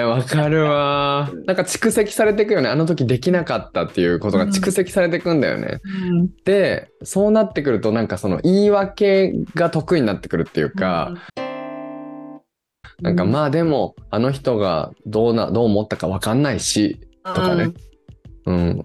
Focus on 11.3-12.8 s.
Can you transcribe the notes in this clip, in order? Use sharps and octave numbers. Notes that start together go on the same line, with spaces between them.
D#3 C4 D4 E5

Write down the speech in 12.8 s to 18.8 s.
なんかまあでもあの人がどうな、どう思ったかわかんないし、あとかね。うん。